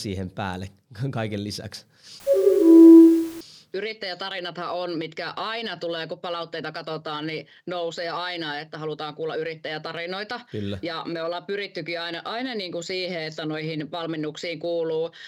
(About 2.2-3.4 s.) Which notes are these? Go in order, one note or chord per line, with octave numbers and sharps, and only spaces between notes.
C#5
G4
G#4
F#4
E4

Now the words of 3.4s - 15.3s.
yrittäjätarinathan on, mitkä aina tulee, kun palautteita katsotaan, niin nousee aina, että halutaan kuulla yrittäjätarinoita. Kyllä. Ja me ollaan pyrittykin aina, aina niin kuin siihen, että noihin valmennuksiin kuuluu,